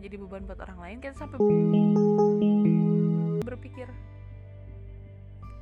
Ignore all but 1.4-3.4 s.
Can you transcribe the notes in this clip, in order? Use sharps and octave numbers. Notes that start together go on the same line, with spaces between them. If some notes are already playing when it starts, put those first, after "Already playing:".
Already playing: G#3 G#4
E3
G#3
G#4
G#4
G#3
E3